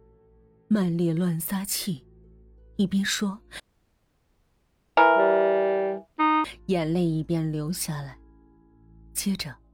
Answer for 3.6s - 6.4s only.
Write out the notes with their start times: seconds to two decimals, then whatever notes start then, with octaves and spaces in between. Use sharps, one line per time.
4.97 E3 A#4
5.18 G3
6.19 D#4